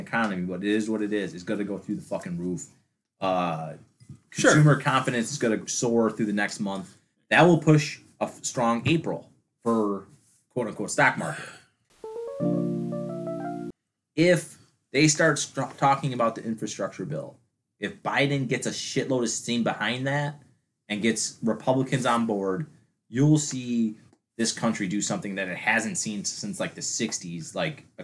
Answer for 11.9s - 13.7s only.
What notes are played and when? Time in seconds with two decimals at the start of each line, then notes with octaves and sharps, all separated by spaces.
12.04 A4
12.16 A#4
12.27 C#5
12.40 C#3 F3 A#3 D4 F4 D5
12.53 C#5
12.57 D5
12.92 D5
13.09 E5
13.27 E5
13.40 G5
13.44 F5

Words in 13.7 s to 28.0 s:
If they start st- talking about the infrastructure bill, if Biden gets a shitload of steam behind that and gets Republicans on board, you'll see this country do something that it hasn't seen since like the 60s, like